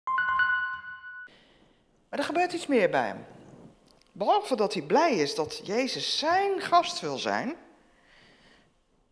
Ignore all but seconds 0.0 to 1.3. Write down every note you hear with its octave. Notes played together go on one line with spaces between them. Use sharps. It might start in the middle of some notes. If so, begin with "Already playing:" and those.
C6
F#6
C6
F#6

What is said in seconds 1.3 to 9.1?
Maar er gebeurt iets meer bij hem. Behalve dat hij blij is dat Jezus zijn gast wil zijn,